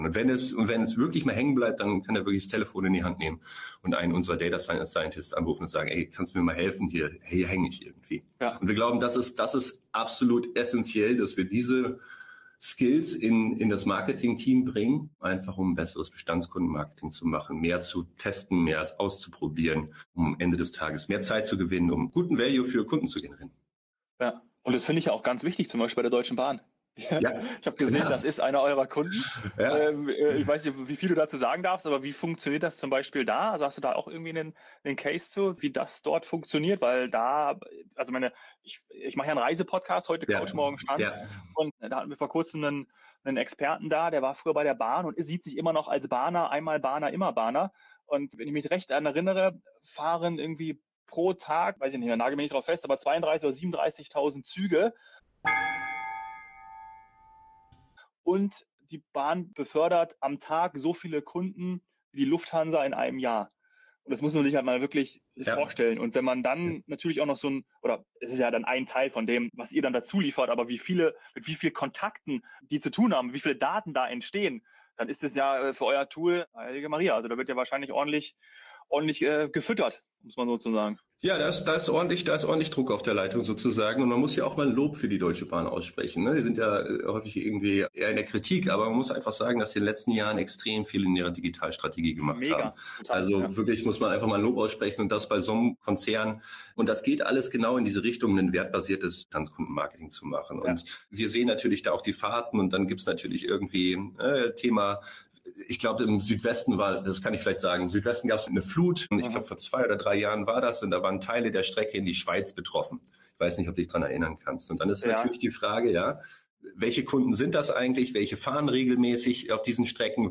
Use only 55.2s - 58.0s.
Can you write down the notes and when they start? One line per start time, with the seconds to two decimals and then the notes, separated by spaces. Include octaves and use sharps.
55.45 G5 A5 D#6 G#6 C7 C#7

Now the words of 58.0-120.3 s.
und die Bahn befördert am Tag so viele Kunden wie die Lufthansa in einem Jahr. Und das muss man sich halt mal wirklich ja. vorstellen. Und wenn man dann ja. natürlich auch noch so ein, oder es ist ja dann ein Teil von dem, was ihr dann dazu liefert, aber wie viele, mit wie viel Kontakten die zu tun haben, wie viele Daten da entstehen, dann ist es ja äh, für euer Tool Heilige Maria. Also da wird ja wahrscheinlich ordentlich, ordentlich äh, gefüttert, muss man sozusagen. Ja, da ist, da ist ordentlich, da ist ordentlich Druck auf der Leitung sozusagen. Und man muss ja auch mal Lob für die Deutsche Bahn aussprechen. Ne? Die sind ja äh, häufig irgendwie eher in der Kritik, aber man muss einfach sagen, dass sie in den letzten Jahren extrem viel in ihrer Digitalstrategie gemacht Mega, haben. Total, also ja. wirklich muss man einfach mal ein Lob aussprechen und das bei so einem Konzern. Und das geht alles genau in diese Richtung, ein wertbasiertes Tanzkundenmarketing zu machen. Und ja. wir sehen natürlich da auch die Fahrten und dann gibt's natürlich irgendwie äh, Thema ich glaube, im Südwesten war, das kann ich vielleicht sagen, im Südwesten gab es eine Flut. Ich glaube, vor zwei oder drei Jahren war das und da waren Teile der Strecke in die Schweiz betroffen. Ich weiß nicht, ob du dich dran erinnern kannst. Und dann ist ja. natürlich die Frage, ja, welche Kunden sind das eigentlich? Welche fahren regelmäßig auf diesen Strecken?